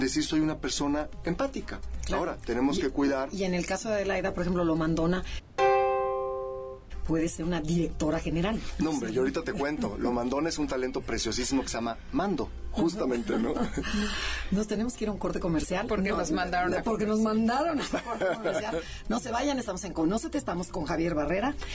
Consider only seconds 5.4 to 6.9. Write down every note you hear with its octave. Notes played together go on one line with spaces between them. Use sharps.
G4 C5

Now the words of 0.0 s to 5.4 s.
decir soy una persona empática. Ahora, tenemos que cuidar. Y en el caso de Laida, por ejemplo, lo mandona